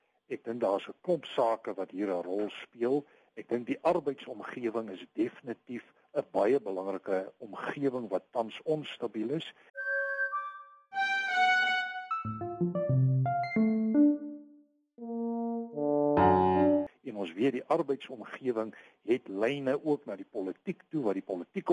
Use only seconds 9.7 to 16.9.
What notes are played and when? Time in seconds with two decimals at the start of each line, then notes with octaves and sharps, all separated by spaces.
9.76 C#5 G6
10.31 D6
10.96 G5
11.32 F#5
12.11 E6
12.25 A2
12.41 F4
12.61 F3
12.75 D5
12.89 C3
13.26 F5
13.43 C7
13.56 A3
13.95 D4
15.01 A#3
15.75 D3
16.17 F#2 F#5
16.54 D4